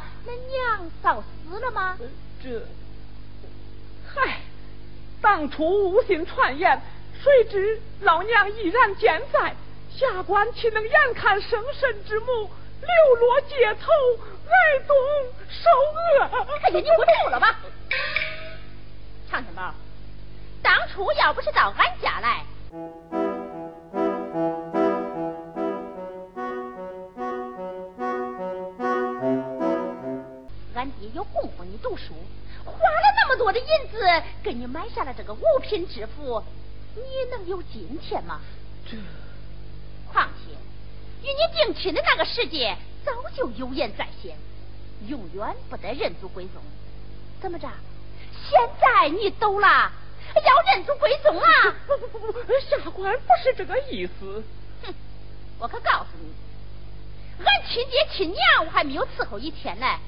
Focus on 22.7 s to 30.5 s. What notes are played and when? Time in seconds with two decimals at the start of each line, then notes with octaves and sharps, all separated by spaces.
22.71 E3
23.11 G3 B3 E4
23.52 E3
23.92 G3 B3 E4
24.33 E3
24.73 G3 B3 E4
25.14 E3
25.55 G3 B3 E4
25.95 F#3
26.36 B3 F#4
26.76 F#3
27.17 B3 F#4
27.57 F#3
27.98 B3 F#4
28.38 F#3
28.79 B3 F#4
29.20 C3
29.60 F#3 B3 E4
30.00 C3